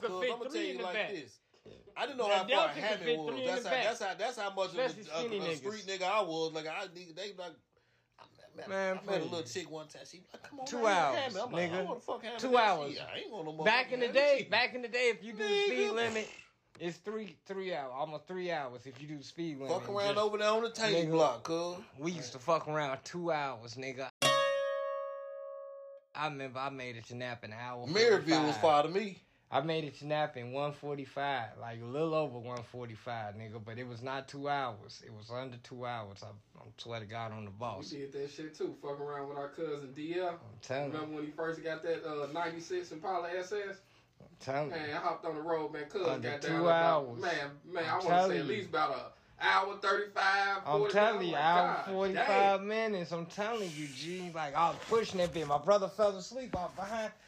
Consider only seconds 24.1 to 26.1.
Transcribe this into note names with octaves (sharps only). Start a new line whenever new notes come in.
C#5 D#5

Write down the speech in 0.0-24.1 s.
could fit I'm gonna three tell you like back. this. I didn't know That how far Delta could Hammond was. That's how, that's how that's how much Especially of a, a, a street nigga I was. Like I they like. I met, Man, I met a little chick one time. She like, come on, Two man, hours, like, nigga. I fuck Two hours. shit, I ain't want no Back in the day, back in the day, if you do the speed limit, it's three three hours, almost three hours if you do the speed limit. Fuck around Just- over there on the tank Nigga. block, cuz. We used to fuck around two hours, nigga.